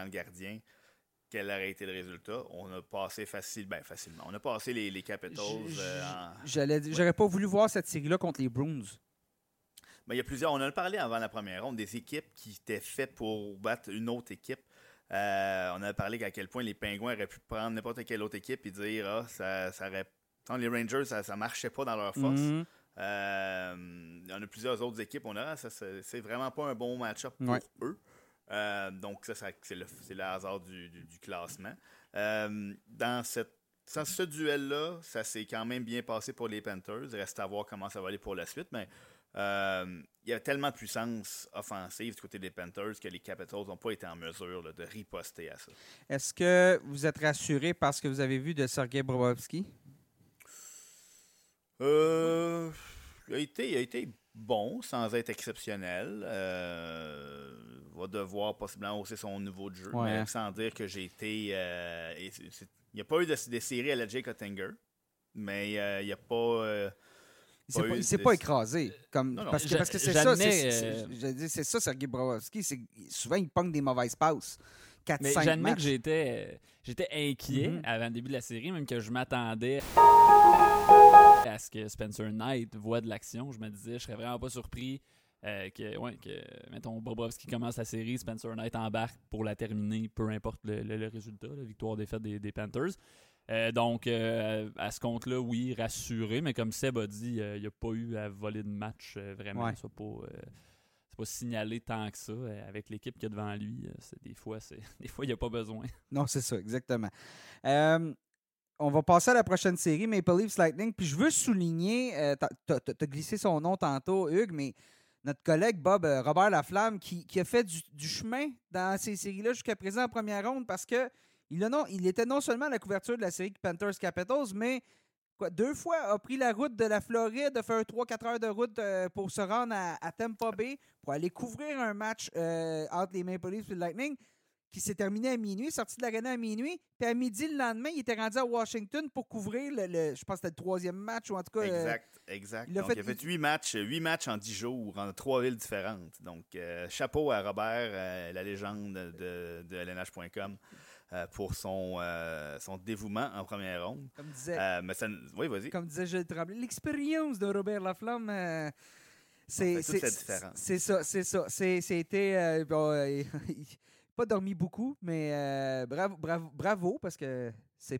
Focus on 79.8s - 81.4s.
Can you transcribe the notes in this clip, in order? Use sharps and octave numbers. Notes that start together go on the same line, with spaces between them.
G#4 A#4 A#5
G#4 G#5
F4
A5
G#4 G#5
G#4 B4 G#5
G#4 G#5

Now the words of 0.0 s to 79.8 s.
le gardien. Quel aurait été le résultat? On a passé facile, ben, facilement. On a passé les, les Capitals. Euh, j'aurais pas voulu voir cette série-là contre les Bruins. Ben, il y a plusieurs. On en a parlé avant la première ronde, des équipes qui étaient faites pour battre une autre équipe. Euh, on a parlé à quel point les Pingouins auraient pu prendre n'importe quelle autre équipe et dire ah, ça, ça aurait... les Rangers, ça, ne marchait pas dans leur force. Mhm. Euh, il y en a plusieurs autres équipes. On a, ça, c'est vraiment pas un bon match-up pour eux. Euh, donc, ça, c'est le, le, hasard du, classement. dans cette ce duel-là, ça s'est quand même bien passé pour les Panthers. Il reste à voir comment ça va aller pour la suite. Mais euh, il y a tellement de puissance offensive du côté des Panthers que les Capitals n'ont pas été en mesure de riposter à ça. Est-ce que vous êtes rassuré parce que vous avez vu de Sergei Bobrovski? Euh, il, a été, a été bon, sans être exceptionnel. Euh, va devoir possiblement hausser son niveau de jeu, mais sans dire que j'ai été. Euh, il n'y a pas eu de, séries à la Jake Ottinger, mais il n'y a pas il s'est pas, écrasé. Comme, parce, que, parce que c'est ça, c'est ça, Sergei Brovski. Souvent, il pogne des mauvaises passes. 4, Mais j'admets que j'étais, j'étais inquiet mm-hmm. avant le début de la série, même que je m'attendais